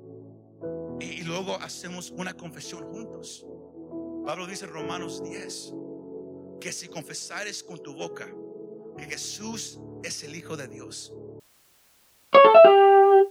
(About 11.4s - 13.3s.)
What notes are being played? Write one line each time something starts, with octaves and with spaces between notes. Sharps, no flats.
C#5
A4
E5
G4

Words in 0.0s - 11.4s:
Y, luego hacemos una confesión juntos. Pablo dice en Romanos 10 que si confesares con tu boca que Jesús es el Hijo de Dios